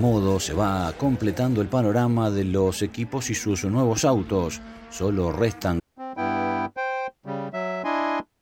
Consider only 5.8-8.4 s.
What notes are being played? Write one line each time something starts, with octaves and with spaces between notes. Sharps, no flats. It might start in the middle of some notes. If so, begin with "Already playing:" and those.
C4
G2 B3 E4 G5
C5 G5
C#3 G3
F#3 E5
D4 E4 D#5 G#5 C6